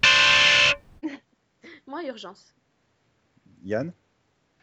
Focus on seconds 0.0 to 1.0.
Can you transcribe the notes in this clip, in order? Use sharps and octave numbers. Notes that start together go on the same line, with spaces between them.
D4 C5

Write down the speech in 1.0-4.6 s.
Moi, urgence. Yann,